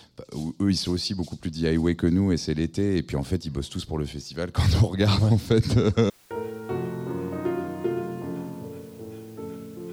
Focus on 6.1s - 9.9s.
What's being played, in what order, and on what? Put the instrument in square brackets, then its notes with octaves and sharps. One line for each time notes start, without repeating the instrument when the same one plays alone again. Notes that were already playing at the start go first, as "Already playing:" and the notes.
[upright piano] A2 A3 A#4
F2 C3 F3 A3 F#4
F#2 F3 A#3
D#4
F#2 D#3 A#3 F4
C3 F#3 A3 F4
F2 C#3 A3
A#2 A3
A2 A3
F2 C#3 A3 A4
F3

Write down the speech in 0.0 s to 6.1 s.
bah, où eux, ils sont aussi beaucoup plus DIY que nous et c'est l'été et puis en fait, ils bossent tous pour le festival quand on regarde en fait euh,